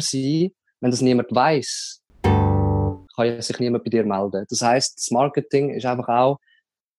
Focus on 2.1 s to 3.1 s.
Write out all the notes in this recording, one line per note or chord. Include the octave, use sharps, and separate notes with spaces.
D2 G2 A4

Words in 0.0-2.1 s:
sein, wenn das niemand weiß